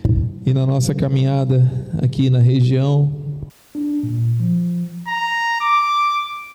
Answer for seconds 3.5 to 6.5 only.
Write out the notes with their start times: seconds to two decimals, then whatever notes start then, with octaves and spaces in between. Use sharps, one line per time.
3.75 D4
4.03 A#2
4.40 F3
5.08 A#5
5.61 D6